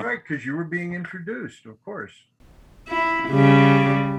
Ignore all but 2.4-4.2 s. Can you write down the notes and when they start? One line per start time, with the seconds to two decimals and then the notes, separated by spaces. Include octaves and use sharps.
2.88 E4
3.30 C#3 G3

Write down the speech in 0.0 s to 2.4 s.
right, because you were being introduced, of course.